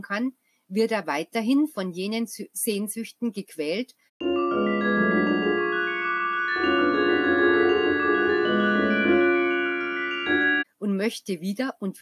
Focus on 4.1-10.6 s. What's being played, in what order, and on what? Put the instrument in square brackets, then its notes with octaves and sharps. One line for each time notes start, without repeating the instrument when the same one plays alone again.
[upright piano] C#4 F4 [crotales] F7
[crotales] D6
[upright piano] G#3 B3 [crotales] F6
[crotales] B6
[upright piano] G#3 B3 [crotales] G#6
[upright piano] F#3 A3 [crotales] G#6
[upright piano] D4 F#4 [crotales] B6
[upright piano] D4 F#4 [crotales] F7
[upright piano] F4 G#4 [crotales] F7
[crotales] C#6
F#6
C#7
D6
D6
F#6
A6
[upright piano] F#4
[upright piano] C#4 F4 [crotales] F7
[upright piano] B3 D4 [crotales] F6
[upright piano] F4 G#4 [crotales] G#6
[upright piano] D4 F#4 [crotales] B6
[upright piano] C#4 F4 [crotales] G#6
[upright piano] F4 G#4 [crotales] G#6
[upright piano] A4
[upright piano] F4 G#4 [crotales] B6
[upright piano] F#4
[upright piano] F4 G#4 [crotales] F7
[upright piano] D4 F#4 [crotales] F7
[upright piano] F4 G#4 [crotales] D6
[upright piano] F#4 [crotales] F#6
[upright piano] F4 G#4 [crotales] A6
[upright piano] G#3 B3 [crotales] F#7
[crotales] F#6
[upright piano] A3 C#4 [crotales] B6
[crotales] D7
[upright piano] C#4 F4 [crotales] F#6
[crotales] F#6
C#7
F7
F6
F6
B6
F7
[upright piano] D4 F#4 [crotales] G#6
[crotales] G#6